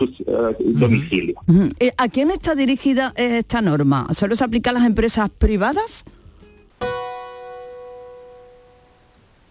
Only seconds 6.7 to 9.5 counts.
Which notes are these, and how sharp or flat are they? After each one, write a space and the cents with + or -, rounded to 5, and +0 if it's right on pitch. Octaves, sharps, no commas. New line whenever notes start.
F#4 +0 B4 +0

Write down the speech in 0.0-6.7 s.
su eh, domicilio. Ujú. Eh, ¿A quién está dirigida eh, esta norma? ¿Solo se aplica a las empresas privadas?